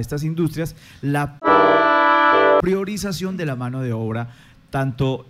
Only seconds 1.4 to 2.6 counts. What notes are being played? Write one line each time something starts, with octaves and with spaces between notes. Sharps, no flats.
G2 D#3 G#3 D4 E4
G2 D3 G3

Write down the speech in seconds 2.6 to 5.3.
priorización de la mano de obra, tanto